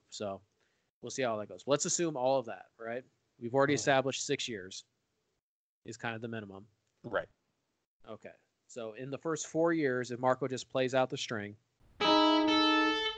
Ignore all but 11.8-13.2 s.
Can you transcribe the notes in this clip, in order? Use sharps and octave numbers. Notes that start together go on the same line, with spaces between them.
D#4 E4 G#4
A4